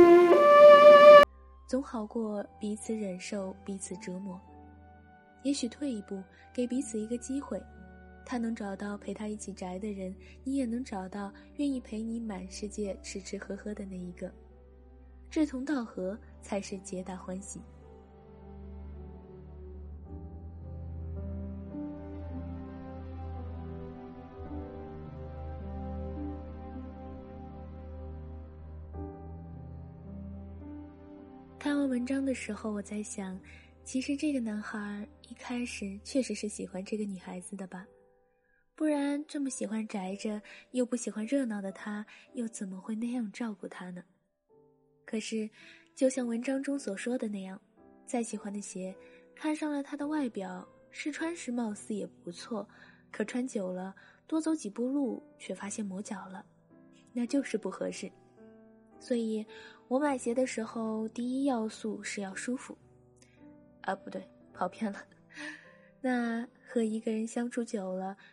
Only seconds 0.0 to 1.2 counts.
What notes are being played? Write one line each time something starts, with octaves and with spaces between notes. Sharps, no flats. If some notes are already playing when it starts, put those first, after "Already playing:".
Already playing: F4
D5